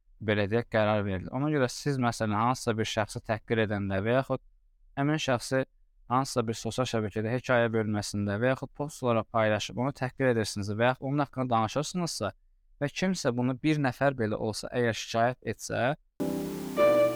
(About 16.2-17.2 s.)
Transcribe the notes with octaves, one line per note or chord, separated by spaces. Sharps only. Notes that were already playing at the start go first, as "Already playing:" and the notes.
Already playing: F2 E3 G3 D4 G4
B1 B2 B3 E4 A4 D5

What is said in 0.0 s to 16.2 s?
belə deyək qərar verilir. Ona görə siz məsələn hansısa bir şəxsi təhqir edəndə və yaxud həmin şəxsi hansısa bir sosial şəbəkədə hekayə bölməsində və yaxud post olaraq paylaşıb onu təhqir edirsiniz və yaxud onun haqqında danışırsınızsa və kimsə bunu bir nəfər belə olsa əgər şikayət etsə,